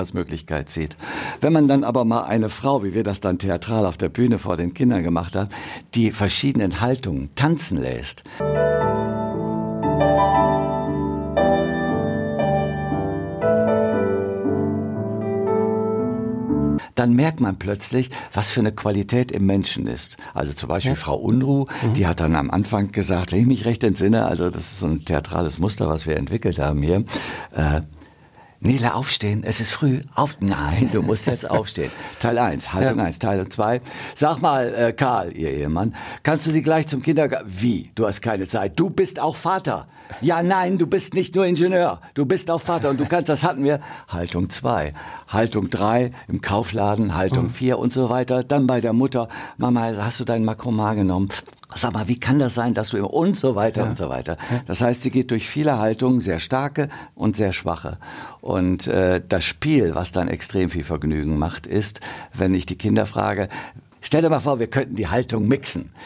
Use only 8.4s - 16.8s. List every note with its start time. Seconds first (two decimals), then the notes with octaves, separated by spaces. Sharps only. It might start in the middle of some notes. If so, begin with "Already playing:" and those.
Already playing: D2 D3 G3 A4 D5
8.55 B4 E5
8.81 A2 G3 E5 A5
9.32 A2 E3 A3
9.83 D2 D3 G3 E5 A5
10.00 D5 G5
10.17 G5 B5
10.34 E2 D3 G3 E5 A5
10.86 D2 D3 G3
11.37 E2 E3 G3 D5 G5
11.88 G2 D3 A3
12.39 D2 D3 G3 D5 G5
12.91 G2 E3 G3
13.41 A2 A3 B4 E5
13.67 A4 D5
13.92 G2 G3 G4 B4
14.44 G2 D3 A3
14.95 A2 G3
15.21 G4
15.46 A2 G3 A4
15.98 E2 B2 A3
16.49 D2 D3 A3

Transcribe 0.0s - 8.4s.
als Möglichkeit sieht. Wenn man dann aber mal eine Frau, wie wir das dann theatral auf der Bühne vor den Kindern gemacht haben, die verschiedenen Haltungen tanzen lässt,